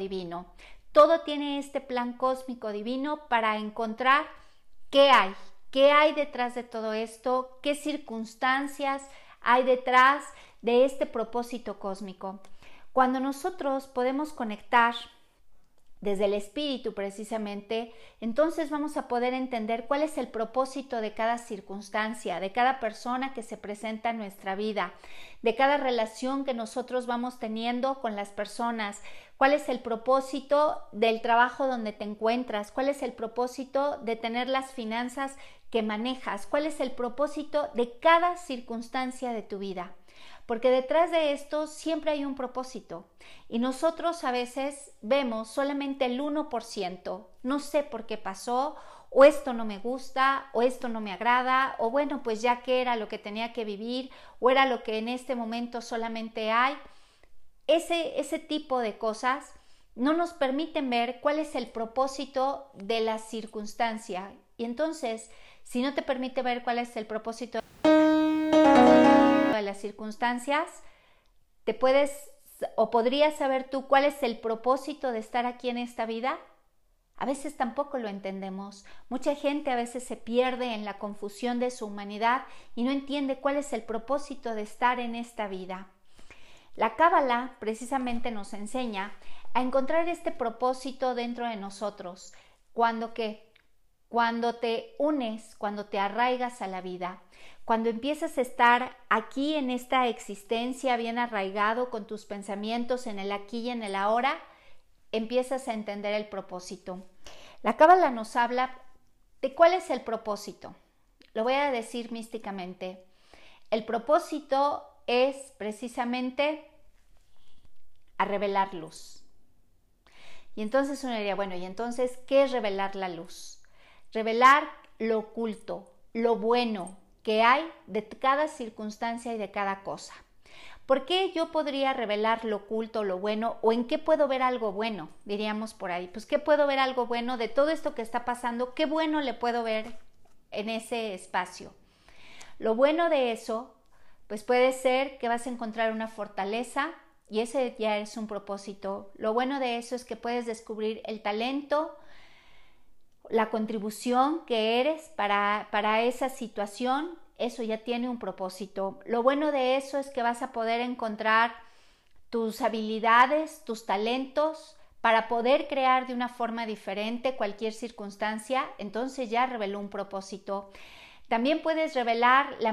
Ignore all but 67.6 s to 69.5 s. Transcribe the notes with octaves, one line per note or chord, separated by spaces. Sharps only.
D#4
D#4
C#4
B3
D#4
C#4